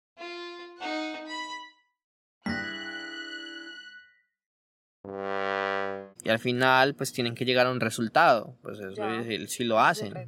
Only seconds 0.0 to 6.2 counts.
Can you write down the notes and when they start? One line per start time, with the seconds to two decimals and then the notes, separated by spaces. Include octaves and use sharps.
0.18 F4
0.78 D#4 F#5
1.27 B5
2.46 G2 D4 E4 G#4 F#6 A#6 B6
5.05 G2